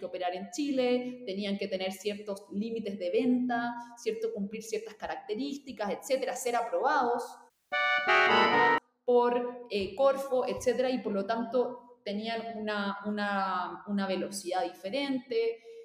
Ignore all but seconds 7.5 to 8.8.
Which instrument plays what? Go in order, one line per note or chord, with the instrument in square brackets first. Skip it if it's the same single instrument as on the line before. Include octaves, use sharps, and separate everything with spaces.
[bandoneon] D5 F#5
F#4 G#4 E5 F#5 G5 F6
A#2 G3 G#3 A4 B5
D3 B3 A#4